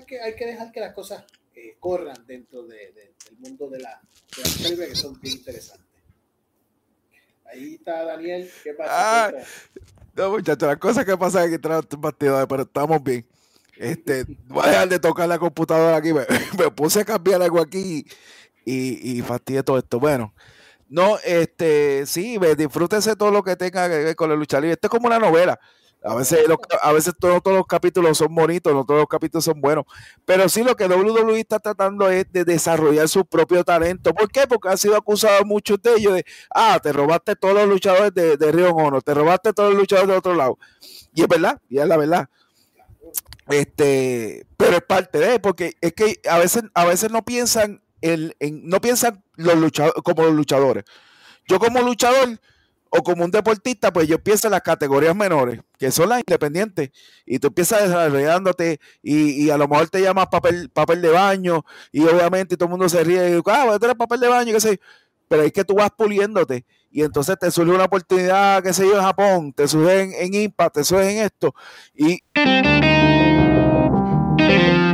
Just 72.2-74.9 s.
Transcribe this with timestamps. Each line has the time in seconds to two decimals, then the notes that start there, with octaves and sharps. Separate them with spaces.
72.37 D4
72.46 G3 C4
72.64 D2 D4
72.83 D3 D#4
73.01 D2
73.20 F3
73.38 C2
73.56 C3
73.75 C4
73.93 G3
74.11 D#2
74.30 D#3
74.39 D#4
74.49 G3 C4
74.57 F3
74.67 C4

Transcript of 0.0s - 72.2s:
hay que, hay que dejar que las cosas eh, corran dentro de, del mundo de la, de la que son bien interesantes. Ahí está Daniel, ¿qué pasa? Ah, no, muchachos, las cosas que pasan aquí tras pero estamos bien. Este, voy a dejar de tocar la computadora aquí. Me, puse a cambiar algo aquí y, y fastidié todo esto. Bueno, no, este, sí, disfrútese todo lo que tenga que ver con la lucha libre. Esto es como una novela. A veces, a veces todos, los capítulos son bonitos, no todos los capítulos son buenos. Pero sí, lo que WWE está tratando es de desarrollar su propio talento. ¿Por qué? Porque han sido acusados muchos de ellos de, ah, te robaste todos los luchadores de, de Río Honor, te robaste todos los luchadores de otro lado. Y es verdad, y es la verdad. Este, pero es parte de, porque es que a veces, a veces no piensan en, no piensan los luchadores como los luchadores. Yo como luchador o como un deportista, pues yo pienso en las categorías menores, que son las independientes, y tú empiezas desarrollándote y, y a lo mejor te llamas papel, papel de baño y obviamente todo el mundo se ríe y ah, tú eres papel de baño, qué sé pero es que tú vas puliéndote y entonces te surge una oportunidad, qué sé yo, en Japón, te surge en, en Impact, te surge en esto y,